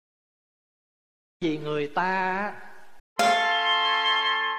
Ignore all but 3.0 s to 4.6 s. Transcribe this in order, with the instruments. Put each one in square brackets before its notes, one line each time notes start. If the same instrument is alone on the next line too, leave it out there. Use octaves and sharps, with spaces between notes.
[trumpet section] C#4 A4 C6 [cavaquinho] F5